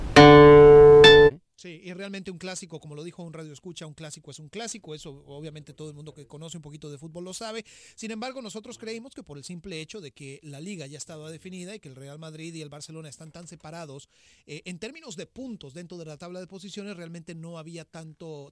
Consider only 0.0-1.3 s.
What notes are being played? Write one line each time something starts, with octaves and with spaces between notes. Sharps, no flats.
D3
A5